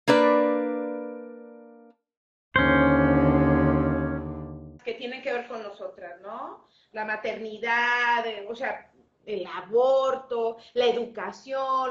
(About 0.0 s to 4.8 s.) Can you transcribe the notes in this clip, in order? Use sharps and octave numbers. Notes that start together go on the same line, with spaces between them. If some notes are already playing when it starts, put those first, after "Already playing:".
A#3 D4 B4 D5
D#2 D3 C#4 C5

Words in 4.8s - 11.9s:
que tienen que ver con nosotras, ¿no? La maternidad, o sea, el aborto, la educación,